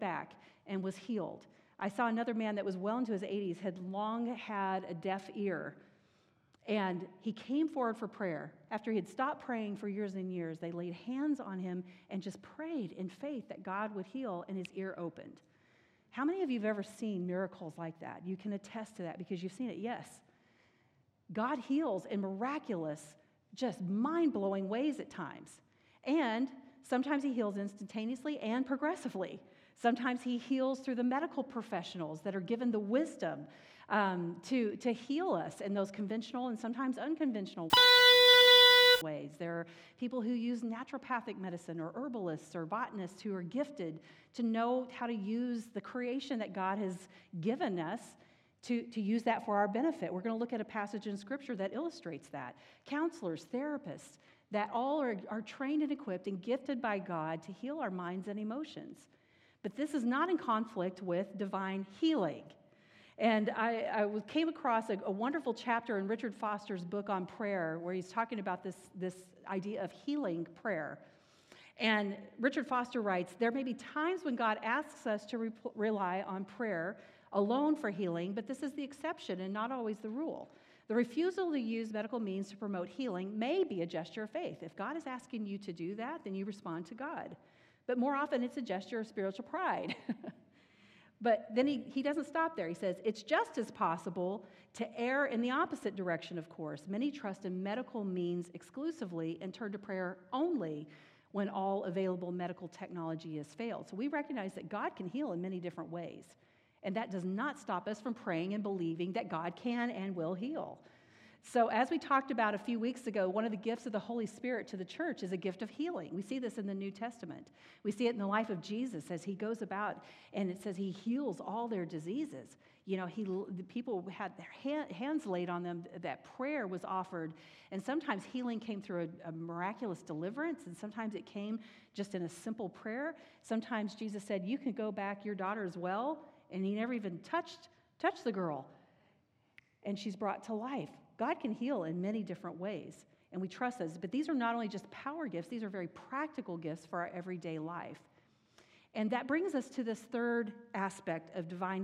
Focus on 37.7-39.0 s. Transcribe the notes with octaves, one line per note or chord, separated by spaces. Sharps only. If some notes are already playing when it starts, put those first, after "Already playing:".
B4 B5